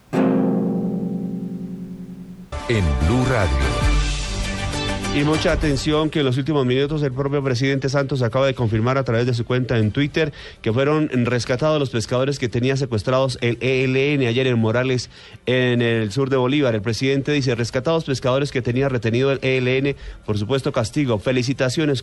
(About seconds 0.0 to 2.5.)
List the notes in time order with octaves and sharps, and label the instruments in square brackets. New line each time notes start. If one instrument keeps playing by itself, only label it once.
[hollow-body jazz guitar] C3 F3 F#3 G#3 A#3 C4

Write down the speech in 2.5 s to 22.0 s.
en Blue Radio. Y mucha atención que en los últimos minutos el propio presidente Santos acaba de confirmar a través de su cuenta en Twitter que fueron rescatados los pescadores que tenía secuestrados el ELN ayer en Morales, en el sur de Bolívar. El presidente dice, rescatados pescadores que tenía retenido el ELN, por supuesto castigo. Felicitaciones